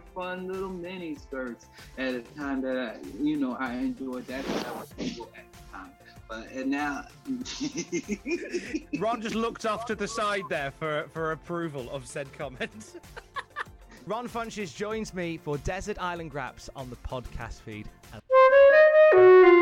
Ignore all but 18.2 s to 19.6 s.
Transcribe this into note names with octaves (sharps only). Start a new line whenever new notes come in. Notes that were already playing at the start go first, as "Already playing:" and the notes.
C5
C#5
D#5
D#5
F#4
F4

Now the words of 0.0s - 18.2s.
fun little mini skirts at a time that I, you know, I enjoyed that because I was single at the time. But and now, Ron just looked off to the side there for for approval of said comment. Ron Funches joins me for Desert Island Graps on the podcast feed a